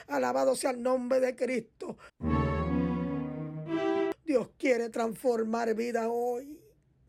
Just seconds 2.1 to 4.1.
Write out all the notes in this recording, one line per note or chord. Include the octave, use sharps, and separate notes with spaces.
D#2 C#3 A3 A4 C#5
F3 B3 C#4
D#3
E4 G4